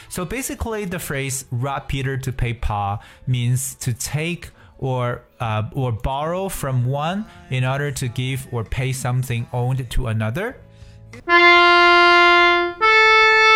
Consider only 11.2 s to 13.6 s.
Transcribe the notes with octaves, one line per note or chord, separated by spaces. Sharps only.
F4
A4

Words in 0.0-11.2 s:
So basically, the phrase "rob Peter to pay Paul" means to take or uh, or borrow from one in order to give or pay something owned to another.